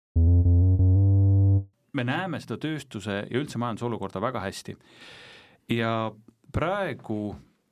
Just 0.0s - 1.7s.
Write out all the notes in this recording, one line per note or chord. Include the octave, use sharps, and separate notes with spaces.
E2
F2
F2
F#2
F#2
G2